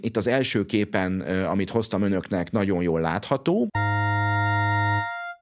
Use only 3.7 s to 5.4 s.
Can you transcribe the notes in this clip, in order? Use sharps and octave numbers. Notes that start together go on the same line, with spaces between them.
G#2 F5 A#5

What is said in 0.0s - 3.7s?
Itt az első képen, amit hoztam önöknek, nagyon jól látható.